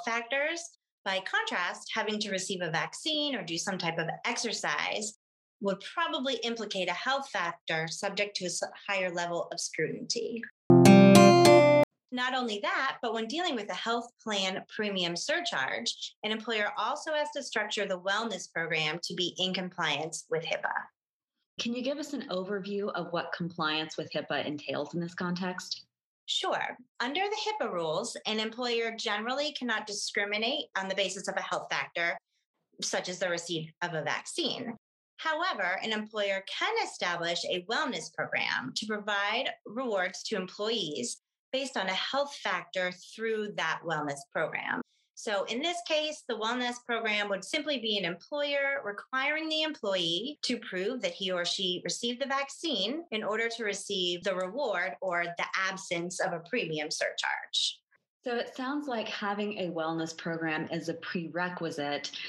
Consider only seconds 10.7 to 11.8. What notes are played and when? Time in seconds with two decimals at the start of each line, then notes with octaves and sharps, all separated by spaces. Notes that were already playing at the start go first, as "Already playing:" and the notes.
Already playing: C3 F3
10.85 G3
11.15 F4
11.45 D4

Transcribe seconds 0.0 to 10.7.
factors. By contrast, having to receive a vaccine or do some type of exercise would probably implicate a health factor subject to a higher level of scrutiny.